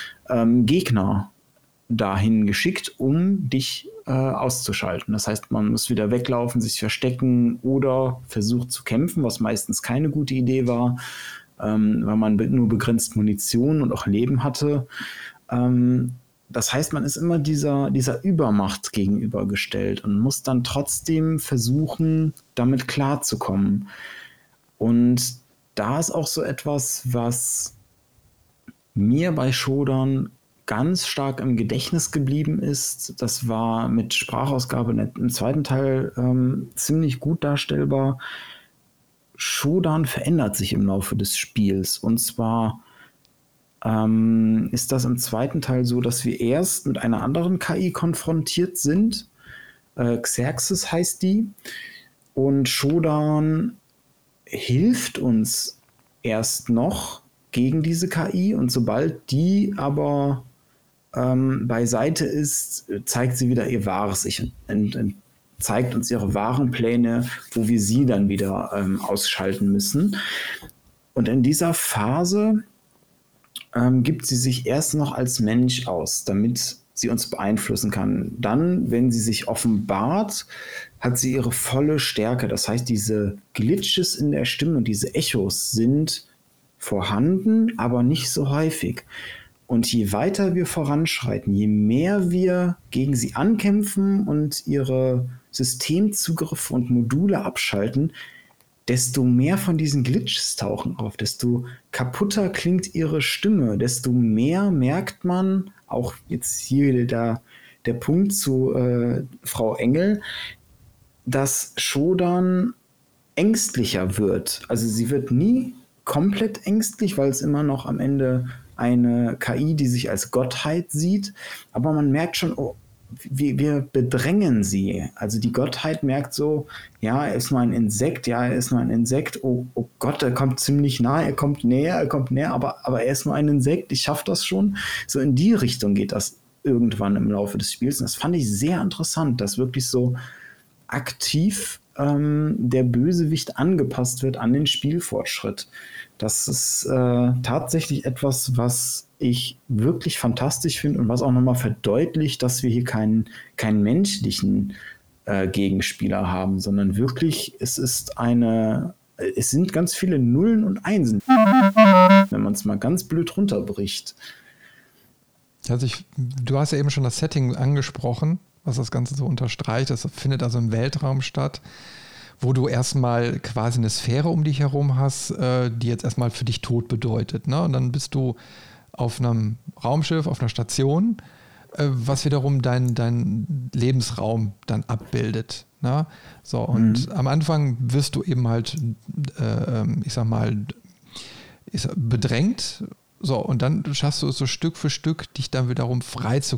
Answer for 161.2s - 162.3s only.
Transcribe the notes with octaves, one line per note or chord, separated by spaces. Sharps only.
C4
A3
G3
C4
G3
A3
G3
F#3
G3